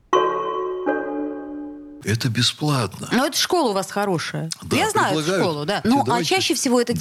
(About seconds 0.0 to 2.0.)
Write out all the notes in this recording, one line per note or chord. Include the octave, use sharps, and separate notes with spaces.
F#4 A4 C#5 C#6
D4 A4 C#5